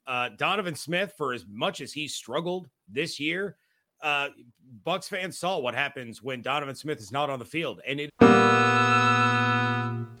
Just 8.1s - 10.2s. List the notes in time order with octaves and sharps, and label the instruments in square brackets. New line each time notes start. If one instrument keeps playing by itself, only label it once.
[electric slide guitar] A#2 G4 F#5 [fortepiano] G3 A#3 [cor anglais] B3 [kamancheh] E6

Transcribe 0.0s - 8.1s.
Uh, Donovan Smith, for as much as he struggled this year, uh, Bucs fans saw what happens when Donovan Smith is not on the field, and it